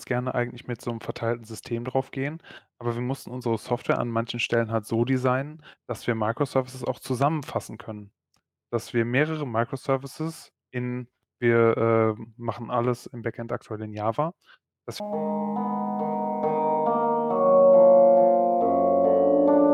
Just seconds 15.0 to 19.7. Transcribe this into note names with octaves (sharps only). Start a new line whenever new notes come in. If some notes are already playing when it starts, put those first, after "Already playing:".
Already playing: G#3
D#3
B3
D#3
D#3
A#3
F#3
F3
F3
F#2
D3
D4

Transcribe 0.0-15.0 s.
gerne eigentlich mit so 'nem verteilten System drauf gehen, aber wir mussten unsere Software an manchen Stellen halt so designen, dass wir Microservices auch zusammenfassen können. Dass wir mehrere Microservices in wir, äh, machen alles im Backend aktuell in Java, dass